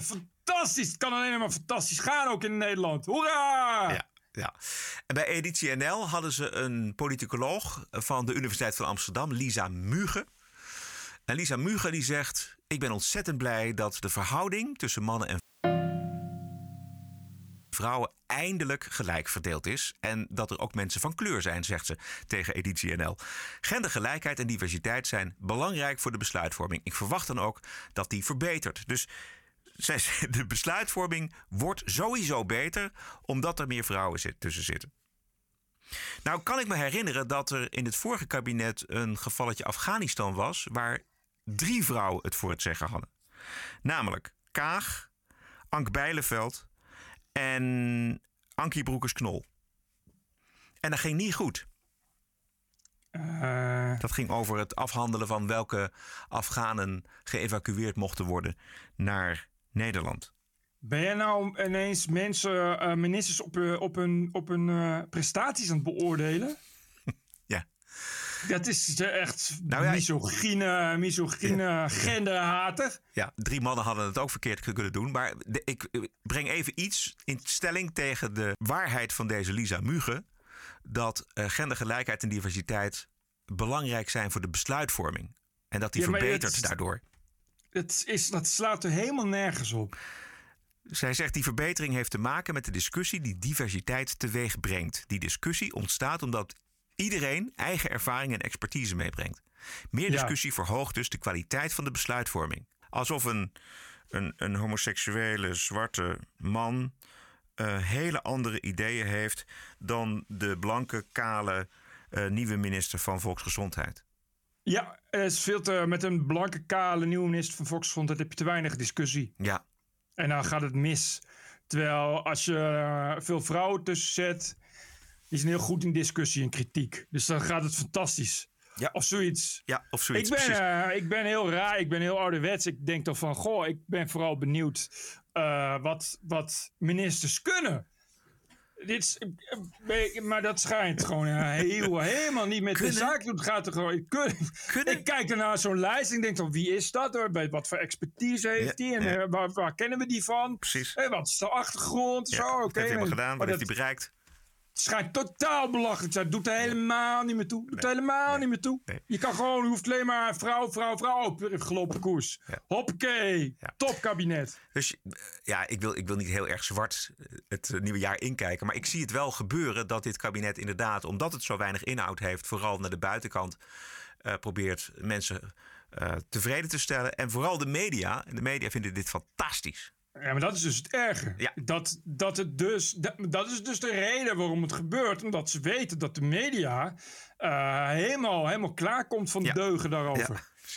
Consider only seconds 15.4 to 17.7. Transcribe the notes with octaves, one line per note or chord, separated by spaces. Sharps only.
G2 C3 E3 F3 F4 D5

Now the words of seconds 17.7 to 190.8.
vrouwen eindelijk gelijk verdeeld is. En dat er ook mensen van kleur zijn, zegt ze tegen Editie NL. Gendergelijkheid en diversiteit zijn belangrijk voor de besluitvorming. Ik verwacht dan ook dat die verbetert. Dus de besluitvorming wordt sowieso beter omdat er meer vrouwen tussen zitten. Nou kan ik me herinneren dat er in het vorige kabinet een gevalletje Afghanistan was... waar drie vrouwen het voor het zeggen hadden. Namelijk Kaag, Ank Bijleveld en Ankie Broekers-Knol. En dat ging niet goed. Eh, Dat ging over het afhandelen van welke Afghanen geëvacueerd mochten worden naar Nederland. Ben jij nou ineens mensen, eh, ministers op, hun- op hun, op hun eh, prestaties aan het beoordelen? Dat is echt Nou ja, misogyne, misogyne genderhater. Ja, drie mannen hadden het ook verkeerd kunnen doen. Maar de- ik eh, breng even iets in stelling tegen de waarheid van deze Lisa Muge. Dat eh, gendergelijkheid en diversiteit belangrijk zijn voor de besluitvorming. En dat die Ja, verbetert het- daardoor. Het is, dat slaat er helemaal nergens op. Zij zegt die verbetering heeft te maken met de discussie die diversiteit teweeg brengt. Die discussie ontstaat omdat iedereen eigen ervaring en expertise meebrengt. Meer Ja. discussie verhoogt dus de kwaliteit van de besluitvorming. Alsof een, een, een homoseksuele zwarte man eh, hele andere ideeën heeft dan de blanke, kale eh, nieuwe minister van Volksgezondheid. Ja, het is veel te, met een blanke, kale nieuwe minister van Volksgezondheid heb je te weinig discussie. Ja, En dan gaat het mis. Terwijl als je eh, veel vrouwen tussen zet, die zijn heel goed in discussie en kritiek. Dus dan gaat het fantastisch. Ja. Of zoiets. ja of zoiets. Ik ben, eh, ik ben heel raar, ik ben heel ouderwets. Ik denk dan van, goh, ik ben vooral benieuwd eh, wat, wat ministers kunnen. Dit is, eh, maar dat schijnt gewoon heel, helemaal niet met de zaak doen. Het gaat er gewoon. Kun, Ik kijk naar zo'n lijst en ik denk dan, wie is dat? hoor? Wat voor expertise heeft Ja, hij? En ja. waar, waar kennen we die van? Precies. Wat is de achtergrond? Ja, Zo, wat oké. heeft hij helemaal gedaan? Wat heeft hij bereikt? Het schijnt totaal belachelijk te zijn. Doet er helemaal niet meer toe. Doet er helemaal niet meer toe. Je kan gewoon, je hoeft alleen maar vrouw, vrouw, vrouw op gelopen koers. Hoppakee. Topkabinet. Dus eh, ja, ik wil, ik wil niet heel erg zwart eh, het eh, nieuwe jaar inkijken. Maar ik zie het wel gebeuren dat dit kabinet inderdaad, omdat het zo weinig inhoud heeft, vooral naar de buitenkant, probeert mensen tevreden te stellen. En vooral de media. En de media vinden dit fantastisch. Ja, maar dat is dus het erge. Dat, dat, het dus, dat, dat is dus de reden waarom het gebeurt. Omdat ze weten dat de media eh, helemaal, helemaal klaar komt van deugen daarover.